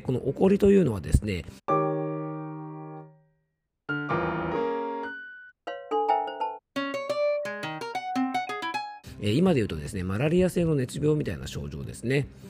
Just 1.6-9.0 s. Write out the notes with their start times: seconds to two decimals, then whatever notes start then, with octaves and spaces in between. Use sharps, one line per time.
1.68 D#3 G4 C#5 D6
3.89 D3 F6
4.09 D#1 A1 E2 F4 A#4 D6
4.51 A#3 C#4 G#4 A#4
5.03 F#6
5.67 B4 C#5 F5 C6
5.91 D4 A4 G#5 C6
6.09 A#4 C5 E5 G5 G#5 A#5
6.27 C5
6.40 B4 C5 A5
6.76 C#4
6.94 C#5
7.09 D5
7.45 G#3
7.63 D#3
7.81 A#4
7.95 F#5
8.15 C4
8.34 F#5
8.49 G#4
8.62 E4
8.74 G#5